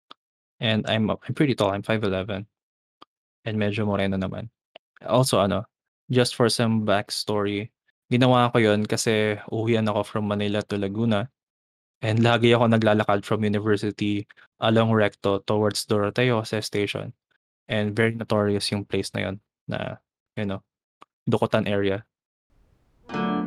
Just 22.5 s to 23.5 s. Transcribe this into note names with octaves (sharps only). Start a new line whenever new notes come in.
A#2 D3 F#3 A3 B3